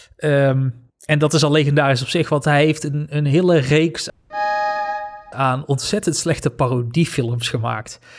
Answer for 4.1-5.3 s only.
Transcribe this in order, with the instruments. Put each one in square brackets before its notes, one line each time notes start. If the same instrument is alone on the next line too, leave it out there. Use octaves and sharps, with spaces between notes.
[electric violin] D#5 G#5